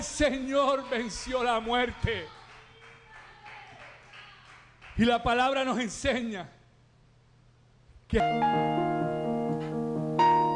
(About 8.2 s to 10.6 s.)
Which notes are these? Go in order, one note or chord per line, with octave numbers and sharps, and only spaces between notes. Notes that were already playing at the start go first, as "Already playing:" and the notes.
Already playing: D#3 F5
A#3
G#5
D#3
F4
D#3
A#3
D#3
A#3
D#3
F4 A#5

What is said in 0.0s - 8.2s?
Señor venció la muerte. Y la palabra nos enseña que